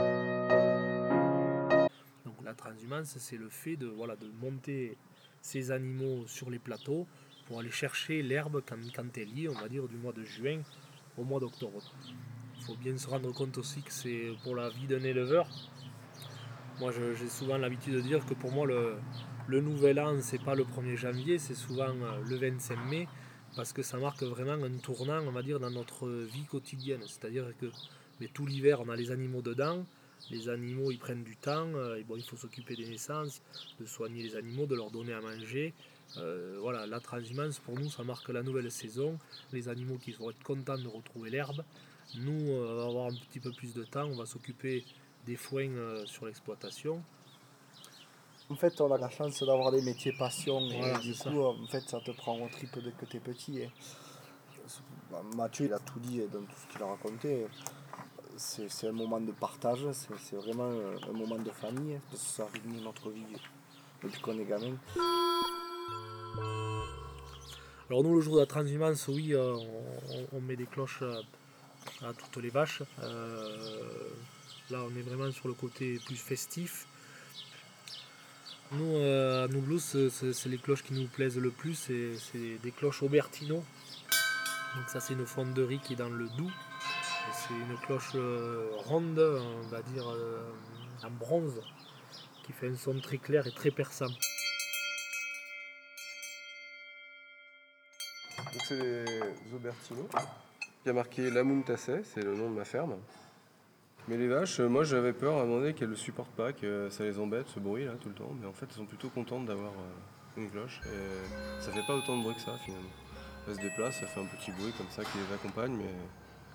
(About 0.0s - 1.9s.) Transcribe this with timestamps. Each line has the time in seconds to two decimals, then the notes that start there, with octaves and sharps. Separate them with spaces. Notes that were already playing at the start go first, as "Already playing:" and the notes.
Already playing: B2 F#3 D#5
0.49 B2 F#3 D#5
1.10 C#3 F3
1.70 C#3 F3 D#5